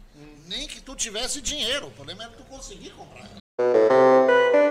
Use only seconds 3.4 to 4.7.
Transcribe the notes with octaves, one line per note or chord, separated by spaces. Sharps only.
B2
A2
C3
B4
D4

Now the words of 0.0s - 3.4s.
Hum. Nem que tu tivesse dinheiro, o problema era tu conseguir comprar ela.